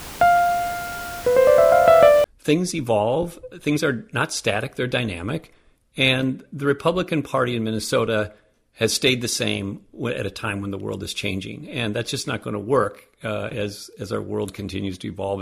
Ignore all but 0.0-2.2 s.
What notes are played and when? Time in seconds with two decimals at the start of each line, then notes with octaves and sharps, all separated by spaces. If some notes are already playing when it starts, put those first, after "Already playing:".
0.21 F5
1.26 B4
1.36 C5
1.47 D5
1.58 E5
1.72 F5
1.88 E5
2.03 D5